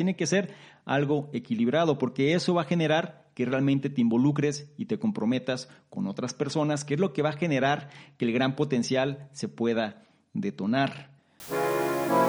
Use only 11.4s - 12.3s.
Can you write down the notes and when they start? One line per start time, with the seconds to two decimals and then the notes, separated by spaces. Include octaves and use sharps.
11.49 C#3 E3 G#3 C#4 F4
12.07 C3 F3 A#3 C#4 E4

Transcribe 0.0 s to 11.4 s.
Tiene que ser algo equilibrado, porque eso va a generar que realmente te involucres y te comprometas con otras personas, que es lo que va a generar que el gran potencial se pueda detonar.